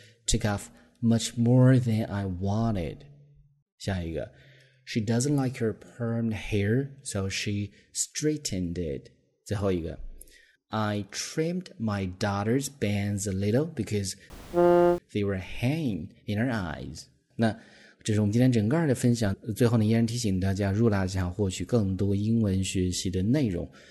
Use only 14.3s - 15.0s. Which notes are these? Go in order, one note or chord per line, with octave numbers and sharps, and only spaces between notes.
F3